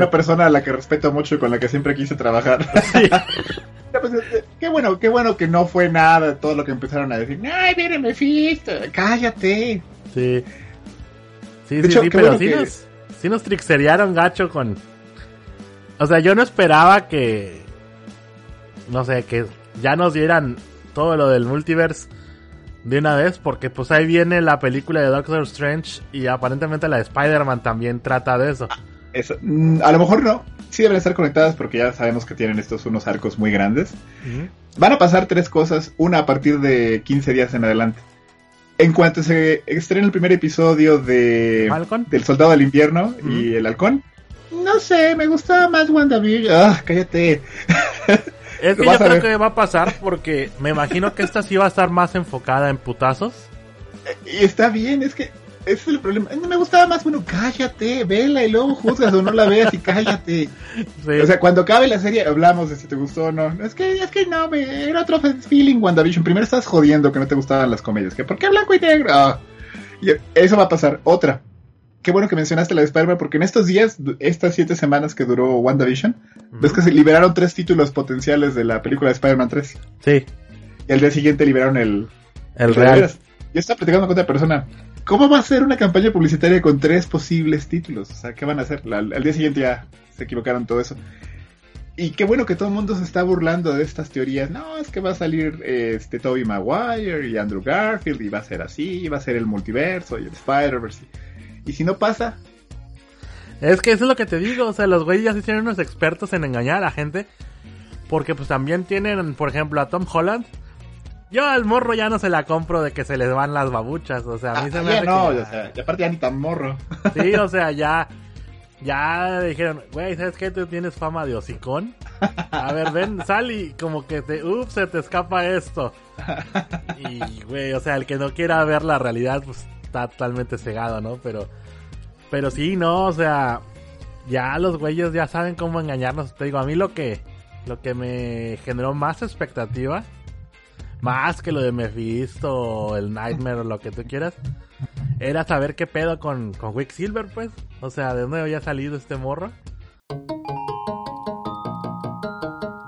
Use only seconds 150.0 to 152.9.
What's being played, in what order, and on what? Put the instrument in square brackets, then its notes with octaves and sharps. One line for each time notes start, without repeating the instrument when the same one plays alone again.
[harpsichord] C#3
D#4
[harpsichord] C#3 [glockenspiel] G#5
[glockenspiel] A#5
[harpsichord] G#4 [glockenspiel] C6
[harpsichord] G#3
C#4
G#3
[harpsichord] G#2 [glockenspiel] D#6
[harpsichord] A#1
A#1
A#1
[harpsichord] G#3 [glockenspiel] F6
[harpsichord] D#3
G#3